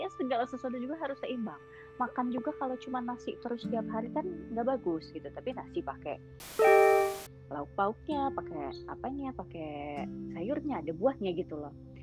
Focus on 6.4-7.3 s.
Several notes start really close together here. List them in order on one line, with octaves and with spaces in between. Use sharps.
A4 D#5 G5 G4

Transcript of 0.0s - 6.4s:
Ya segala sesuatu juga harus seimbang. Makan juga kalau cuma nasi terus setiap hari kan nggak bagus gitu. Tapi nasi pakai